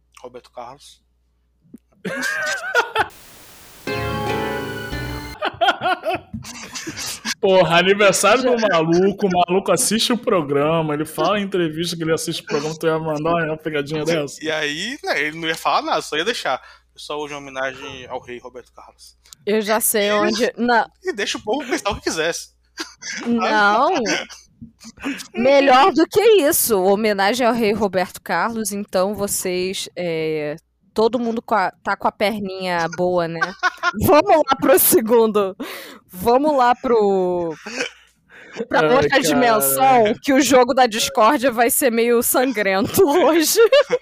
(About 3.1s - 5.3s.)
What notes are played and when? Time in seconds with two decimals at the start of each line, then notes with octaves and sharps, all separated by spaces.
3.87 D#2 A2 C#3 C#4 F4 C5 G6
4.26 G4 A4 B4 F#6
4.92 B1 D4 C7